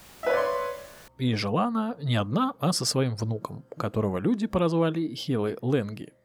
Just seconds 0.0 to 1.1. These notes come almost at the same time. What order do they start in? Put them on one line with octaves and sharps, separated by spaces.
E5 B4 C#5 D5 C6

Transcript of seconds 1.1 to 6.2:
И жила она не одна, а со своим внуком, которого люди прозвали Хилы Ленги.